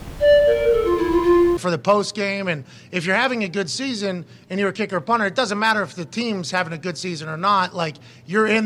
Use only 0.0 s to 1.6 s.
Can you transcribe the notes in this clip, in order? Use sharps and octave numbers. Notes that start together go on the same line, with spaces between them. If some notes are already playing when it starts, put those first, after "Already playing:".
D5
A#4
A4
F4
E4
F4
F4